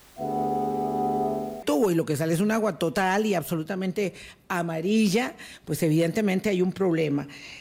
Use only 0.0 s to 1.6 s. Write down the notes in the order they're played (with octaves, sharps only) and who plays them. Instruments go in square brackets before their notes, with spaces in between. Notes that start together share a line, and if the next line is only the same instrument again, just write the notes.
[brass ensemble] D2 B3 G4 G#4 E5 F#5